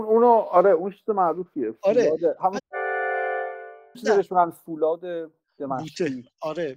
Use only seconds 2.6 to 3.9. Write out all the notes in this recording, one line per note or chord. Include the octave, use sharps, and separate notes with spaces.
G4 A4 C5 D5 F5 F#5